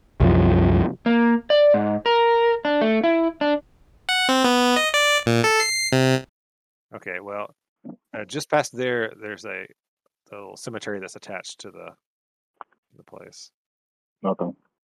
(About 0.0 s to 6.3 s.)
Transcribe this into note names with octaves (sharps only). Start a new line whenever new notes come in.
C2 F#2 F3
A#3
D5
G#2
A#4
D4
A3
E4
D4
F#5
C4
B3
D#5
D5
A#2
A4
C7
C3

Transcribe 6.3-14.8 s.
Okay, well, uh, just past there, there's a, a little cemetery that's attached to the the place. Nothing.